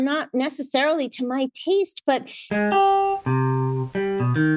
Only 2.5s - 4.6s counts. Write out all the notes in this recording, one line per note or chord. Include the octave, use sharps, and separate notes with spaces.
G#3
G4
C3
G3
B2
D#3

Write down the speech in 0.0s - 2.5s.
not necessarily to my taste, but